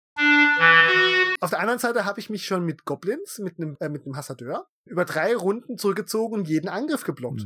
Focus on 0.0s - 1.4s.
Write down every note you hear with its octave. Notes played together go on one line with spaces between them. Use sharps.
D4
E3
F#4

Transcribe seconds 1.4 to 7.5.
Auf der anderen Seite habe ich mich schon mit Goblins, mit einem äh, mit einem Hassadeur, über drei Runden zurückgezogen und jeden Angriff geblockt.